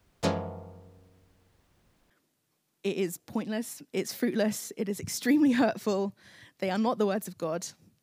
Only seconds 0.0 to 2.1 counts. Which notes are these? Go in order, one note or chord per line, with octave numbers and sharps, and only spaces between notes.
F#2 E3 F3 G#3 C#4